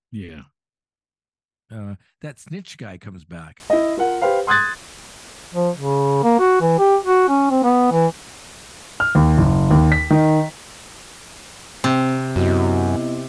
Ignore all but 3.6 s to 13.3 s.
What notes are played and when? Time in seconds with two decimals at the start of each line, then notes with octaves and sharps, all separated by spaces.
3.70 E4 D#5
3.97 F4 A#4 F#5
4.21 G4 B4 C5 F5
4.47 C6 D#6 F#6 G#6 A6
5.54 F3
5.76 C#3
6.23 A#3
6.39 F#4
6.61 E3
6.79 G4
7.05 F#4
7.29 C#4
7.51 C4
7.63 B3
7.92 E3
9.00 F6
9.15 D#2
9.38 F#1
9.71 D#2
9.92 B6
10.10 D#3
11.84 C3 C4
12.36 F#2 B3 E4 F#4 D#5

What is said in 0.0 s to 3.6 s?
Yeah. Uh, that snitch guy comes back.